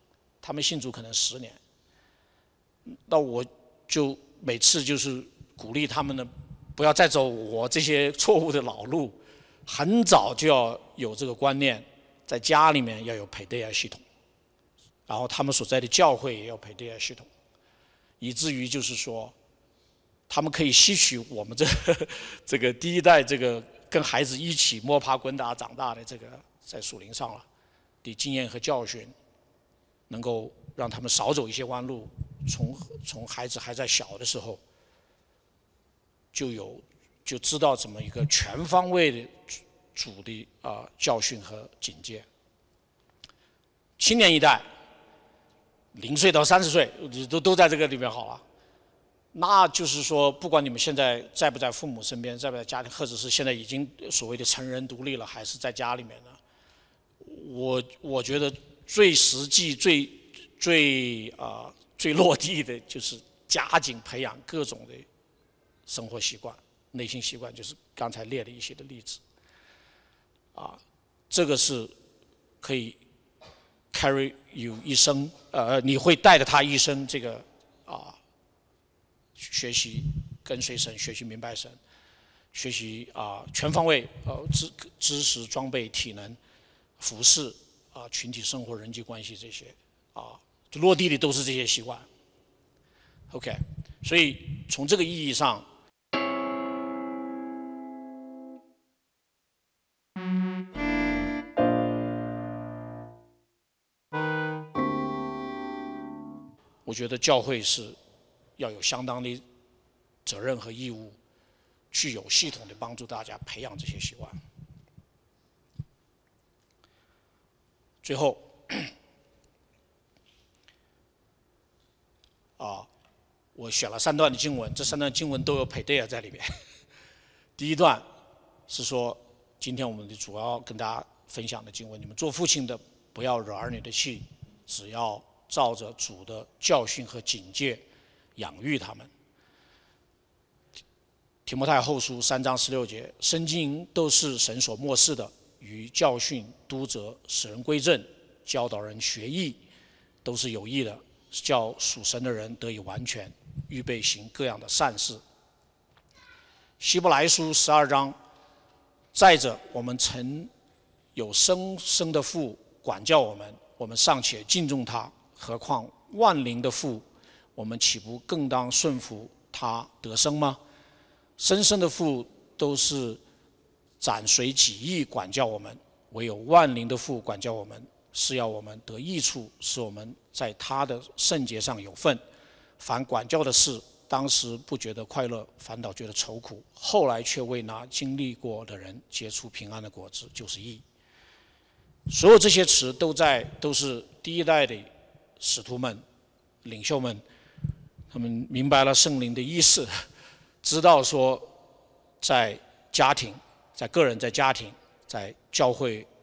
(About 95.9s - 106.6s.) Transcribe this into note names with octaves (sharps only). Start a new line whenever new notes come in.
C4 E4 G#4 C#5
F#3
F1 A#3 D4 E4
A#1 D4 C5 D#5 F5
D#3 B4
D2 A#3 C4 G4 C#6 B6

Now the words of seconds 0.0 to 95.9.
他们信主可能十年，那我就。每次就是鼓励他们呢，不要再走我这些错误的老路，很早就要有这个观念，在家里面要有培德亚系统，然后他们所在的教会也要培德亚系统，以至于就是说，他们可以吸取我们这这个第一代这个跟孩子一起摸爬滚打长大的这个在树林上了的经验和教训，能够让他们少走一些弯路。从从孩子还在小的时候，就有就知道怎么一个全方位的主的啊教训和警戒。青年一代，零岁到三十岁，都都在这个里面好了。那就是说，不管你们现在在不在父母身边，在不在家庭，或者是现在已经所谓的成人独立了，还是在家里面呢？我我觉得最实际、最最啊。最落地的就是加紧培养各种的生活习惯、内心习惯，就是刚才列的一些的例子。啊，这个是可以 carry 有一生，呃，你会带着他一生，这个 啊，学习跟随神，学习明白神，学习啊全方位呃知知识、装备、体能、服饰啊群体生活、人际关系这些啊。就落地的都是这些习惯，OK，所以从这个意义上，